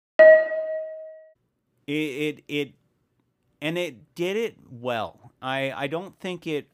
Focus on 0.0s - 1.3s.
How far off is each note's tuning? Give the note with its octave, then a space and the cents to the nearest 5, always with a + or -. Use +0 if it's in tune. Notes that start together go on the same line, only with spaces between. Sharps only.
D#5 +25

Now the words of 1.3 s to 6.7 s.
it it, it and it did it well. I I don't think it.